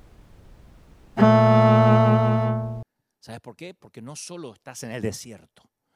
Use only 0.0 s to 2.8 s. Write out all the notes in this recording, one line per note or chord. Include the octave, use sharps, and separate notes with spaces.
A#2 A3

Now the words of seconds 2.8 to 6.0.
¿Sabes por qué? Porque no solo estás en el desierto,